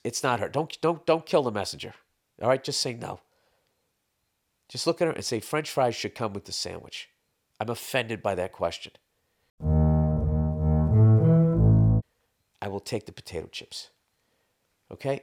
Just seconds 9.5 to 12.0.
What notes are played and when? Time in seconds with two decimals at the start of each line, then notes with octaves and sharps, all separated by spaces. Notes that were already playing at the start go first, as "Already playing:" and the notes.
9.63 D#2
10.21 D#2
10.58 D#2
10.92 A2
11.22 E3
11.58 A1